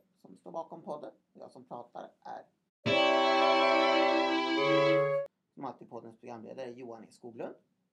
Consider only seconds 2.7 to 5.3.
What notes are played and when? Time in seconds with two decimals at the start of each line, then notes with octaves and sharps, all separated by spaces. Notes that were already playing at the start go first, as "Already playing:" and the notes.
2.87 C3 E4 C#5 D5
4.56 D3 G#4 C#5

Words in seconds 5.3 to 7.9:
som alltid poddens programledare Johan E Skoglund.